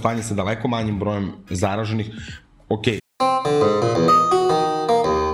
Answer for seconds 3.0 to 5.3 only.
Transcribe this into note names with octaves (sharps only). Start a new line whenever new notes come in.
C4
D3
G#2
A#2
E2
D#5
F#4
D#3
A#3
D#2